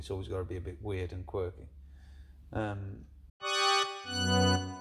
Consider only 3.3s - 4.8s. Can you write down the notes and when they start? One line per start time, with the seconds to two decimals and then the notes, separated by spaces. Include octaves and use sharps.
3.42 G4 D5 C#6 D#6 F#6
4.06 F#2 B3 F#6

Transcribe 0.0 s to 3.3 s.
It's always got to be a bit weird and quirky. Um,